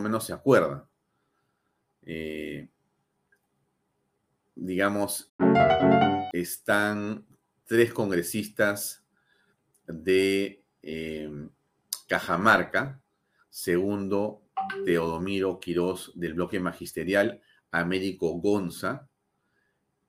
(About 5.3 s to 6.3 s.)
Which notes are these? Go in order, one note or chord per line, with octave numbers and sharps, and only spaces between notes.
C#3 F#3 A3
F5
D#2 E5
F#5
C#3 F#3 A3 E5
F5
G2 F#5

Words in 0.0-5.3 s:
menos se acuerda. digamos,